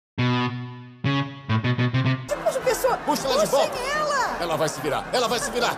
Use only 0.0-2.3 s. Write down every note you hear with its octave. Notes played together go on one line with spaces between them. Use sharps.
B2
C#3
A2
B2
B2
C3
C3